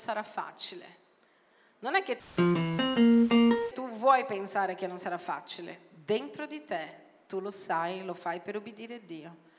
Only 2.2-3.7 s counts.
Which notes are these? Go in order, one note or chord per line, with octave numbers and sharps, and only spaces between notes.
F3
E3
C4
A#3
A#3
A#4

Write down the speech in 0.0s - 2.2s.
sarà facile. Non è che